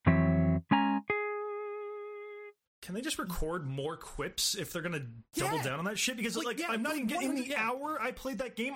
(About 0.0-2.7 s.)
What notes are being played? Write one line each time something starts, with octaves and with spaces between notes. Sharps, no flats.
F2 E3 F#3 C4 C#5 E5
G#3 C#4 G#5 A#5
G#4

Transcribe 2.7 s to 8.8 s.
Can they just record more quips if they're gonna double Yeah. down on that shit? Because Like, like, yeah, I'm not even getting in the yeah. hour I played that game.